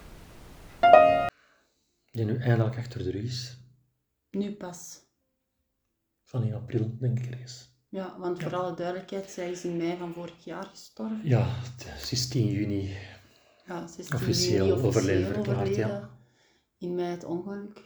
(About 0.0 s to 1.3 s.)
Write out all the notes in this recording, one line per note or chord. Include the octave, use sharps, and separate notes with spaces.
F5
D#5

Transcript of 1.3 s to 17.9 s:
Die nu eindelijk achter de rug is. Nu pas. Van in april, denk ik ergens. Ja, want voor alle duidelijkheid, zij is in mei van vorig jaar gestorven. Ja, ze is 10 juni ja, ze is officieel, juni overleden verklaard. Ja. In mei het ongeluk.